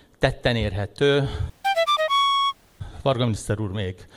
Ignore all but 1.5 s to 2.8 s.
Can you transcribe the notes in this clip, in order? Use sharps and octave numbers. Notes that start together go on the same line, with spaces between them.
G5
E5
D6
D#5
C#6